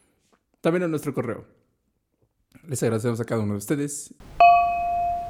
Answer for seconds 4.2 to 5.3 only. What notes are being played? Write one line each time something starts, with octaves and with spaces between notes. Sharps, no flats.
F5